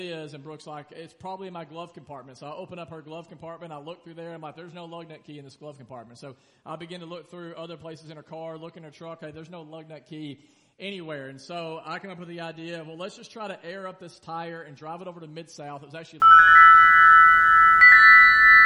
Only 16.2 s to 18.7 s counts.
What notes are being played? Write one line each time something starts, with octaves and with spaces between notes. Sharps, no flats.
E6
F#6
G#6
A6
B6
B6
A6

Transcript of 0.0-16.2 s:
is. And Brooke's like, it's probably in my glove compartment. So I open up her glove compartment. I look through there. I'm like, there's no lug nut key in this glove compartment. So I begin to look through other places in her car, look in her truck. Hey, there's no lug nut key anywhere. And so I come up with the idea, well, let's just try to air up this tire and drive it over to Mid-South. It was actually